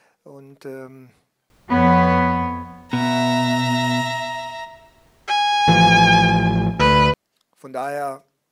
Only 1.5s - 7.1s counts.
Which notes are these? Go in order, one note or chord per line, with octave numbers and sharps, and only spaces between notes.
F2 B3 C#5
B2 E5 A#5
G#5
A1 E3 F3
D2 B4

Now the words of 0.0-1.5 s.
Und ähm,